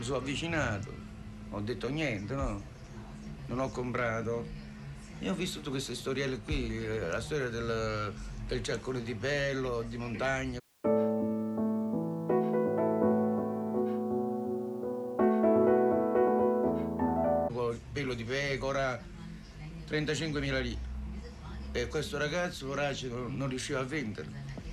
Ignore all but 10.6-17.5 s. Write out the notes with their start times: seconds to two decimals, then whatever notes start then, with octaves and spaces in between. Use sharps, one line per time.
10.84 A2 A4 D5
11.21 A2
11.57 A3
11.93 E3
12.29 A3 F#4 B4
12.53 F#4 B4
12.66 A2
12.78 E4 A4
13.01 A2 F#4 B4
13.38 A3
13.74 B3 F#4
14.10 B2
14.46 B2
14.83 B3
15.19 A3 F#4
15.43 E4 A4
15.55 B2
15.67 F#4 B4
15.91 B2 E4 A4
16.15 F#4 B4
16.27 A3
16.39 F#4 B4
16.63 E2 E4 A4
16.99 E2 A5
17.08 F#5
17.16 E5
17.24 D5 F#5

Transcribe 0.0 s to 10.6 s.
sono avvicinato, ho detto niente, no? Non ho comprato. E ho visto tutte queste storielle qui, eh, la storia del, del ciaccone di pello, di montagna,